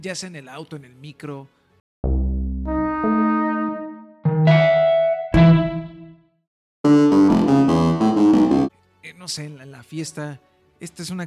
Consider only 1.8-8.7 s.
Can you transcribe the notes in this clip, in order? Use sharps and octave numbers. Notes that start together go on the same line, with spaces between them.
C2
D#4
A3
D#3
E5 F#5
E3 E4 E5
D3
G2
F1
C#3
E2
A2
G#2
B1
C#2